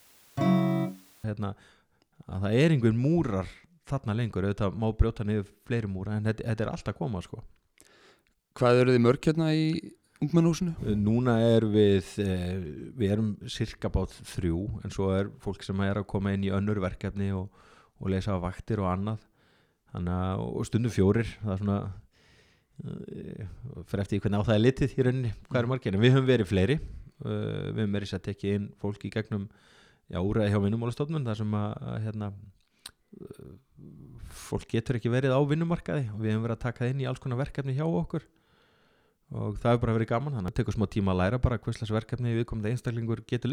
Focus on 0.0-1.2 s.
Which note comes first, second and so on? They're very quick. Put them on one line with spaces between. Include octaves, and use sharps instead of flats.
C#3 E4 F#3